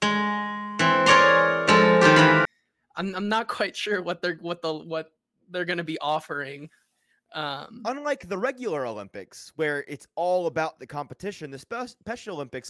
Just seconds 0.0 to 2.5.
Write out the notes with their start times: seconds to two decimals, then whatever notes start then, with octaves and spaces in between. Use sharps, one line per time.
0.02 G#3
0.79 E3 C4
1.06 G#4 A#4 C#5 D5 A#5 C6
1.68 F3 G#3 A4
2.01 D#3 D#4 F4 G4
2.16 E3 F5 B5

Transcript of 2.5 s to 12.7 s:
I'm I'm not quite sure what they're what the what they're going to be offering. Um, Unlike the regular Olympics, where it's all about the competition, the spe- Special Olympics